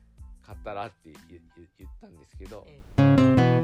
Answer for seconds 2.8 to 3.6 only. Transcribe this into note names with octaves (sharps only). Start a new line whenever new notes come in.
G#2 C#3 C#4
C3 C4
B2 E3 B3